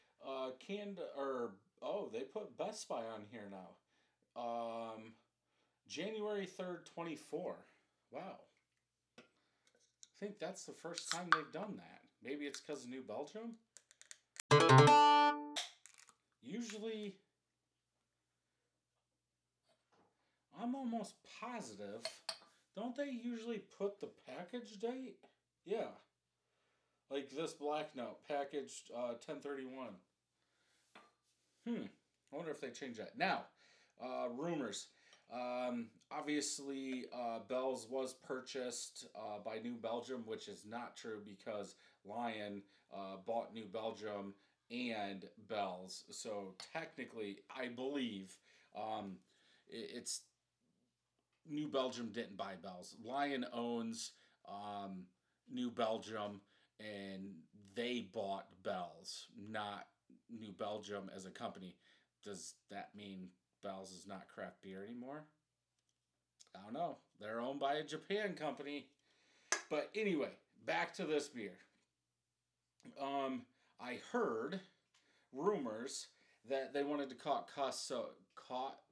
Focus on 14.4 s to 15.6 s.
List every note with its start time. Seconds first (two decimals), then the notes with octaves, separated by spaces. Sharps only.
14.51 D3
14.60 E3
14.69 C3
14.78 D3
14.87 D4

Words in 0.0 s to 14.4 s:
Uh, canned or oh they put Best By on here now. Um, January third, twenty four. Wow think that's the first time they've done that. Maybe it's because of New Belgium.